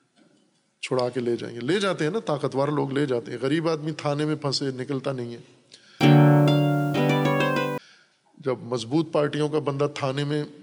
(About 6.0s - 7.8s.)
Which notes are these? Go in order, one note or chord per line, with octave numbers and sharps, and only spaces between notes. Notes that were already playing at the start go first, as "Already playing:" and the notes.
D3 F#3 A#3 G5
F5
D3 G3 B3 D#5
D5
C#5
C5
B4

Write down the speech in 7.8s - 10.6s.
جب مضبوط پارٹیوں کا بندہ تھانے میں